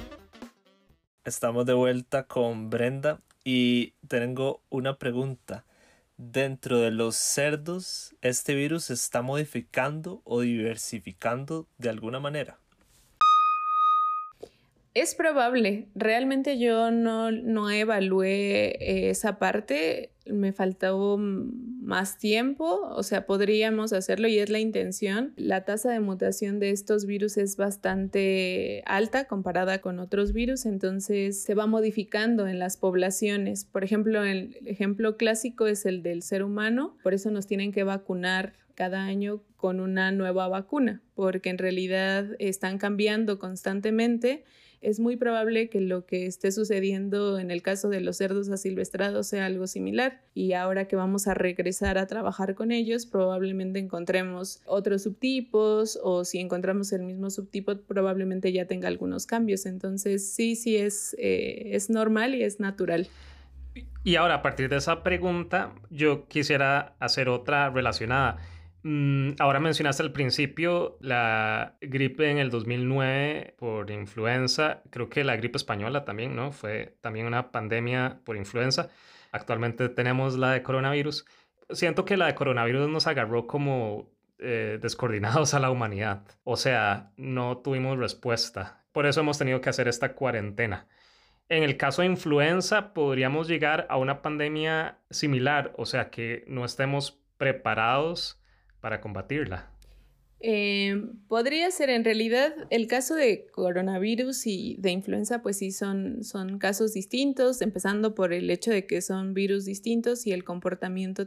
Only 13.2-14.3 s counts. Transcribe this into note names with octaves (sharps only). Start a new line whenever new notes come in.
D#6